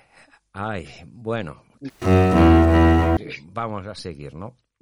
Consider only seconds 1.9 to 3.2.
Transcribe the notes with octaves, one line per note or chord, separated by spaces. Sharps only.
F#2
E2
E2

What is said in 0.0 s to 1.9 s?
ay, bueno,